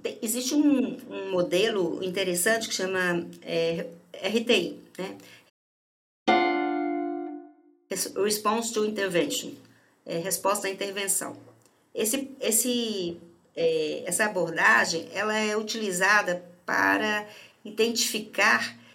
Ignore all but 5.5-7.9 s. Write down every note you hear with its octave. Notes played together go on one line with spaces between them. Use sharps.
D4 F4 F5 F#5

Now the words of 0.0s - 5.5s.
existe um, um, modelo interessante que chama é, RTI, né?